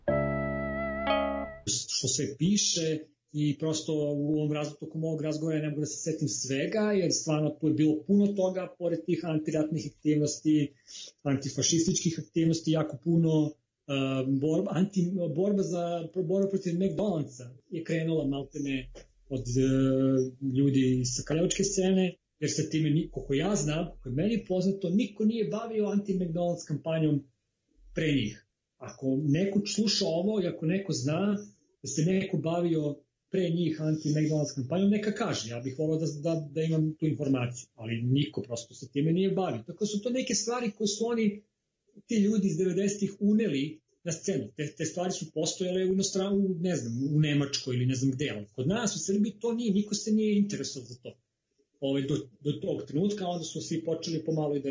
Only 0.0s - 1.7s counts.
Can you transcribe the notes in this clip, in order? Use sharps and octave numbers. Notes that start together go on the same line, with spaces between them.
C#2 D5 E5
C#4 D#5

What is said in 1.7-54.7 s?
što sve piše i prosto u ovom razgovoru, tokom ovog razgovora ne mogu da se setim svega, jer stvarno je bilo puno toga, pored tih antiratnih aktivnosti, antifašističkih aktivnosti, jako puno uh, borba, anti, borba za borba protiv McDonald'sa je krenula maltene od uh, ljudi sa kraljevačke scene, jer se time, ni- koliko ja znam, koliko je meni poznato, niko nije bavio anti-McDonald's kampanjom pre njih. Ako neko sluša ovo i ako neko zna da se neko bavio pre njih anti-McDonald's kampanjom, neka kaže, ja bih volao da, da, da imam tu informaciju, ali niko prosto se time nije bavio. Tako su to neke stvari koje su oni, ti ljudi iz 90-ih uneli na scenu. Te, te stvari su postojale u inostranu, ne znam, u Nemačkoj ili ne znam gde, ali kod nas u Srbiji to nije, niko se nije interesovao za to ovaj, do, do tog trenutka, onda su svi počeli pomalo i da